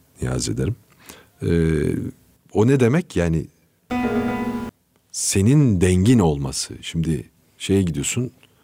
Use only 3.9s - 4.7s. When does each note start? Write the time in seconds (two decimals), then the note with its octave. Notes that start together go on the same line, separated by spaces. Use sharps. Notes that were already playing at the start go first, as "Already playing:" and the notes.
3.91 B3
4.03 A#2 G#3 A#3
4.15 B3
4.28 B3